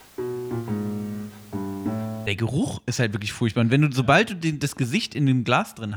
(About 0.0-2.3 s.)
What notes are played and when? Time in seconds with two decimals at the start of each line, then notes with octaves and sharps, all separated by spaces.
0.18 B2
0.51 A#2
0.68 G#2
1.53 G2
1.86 A2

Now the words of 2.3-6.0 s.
der Geruch ist halt wirklich furchtbar. Und wenn du, sobald du den, das Gesicht in dem Glas drin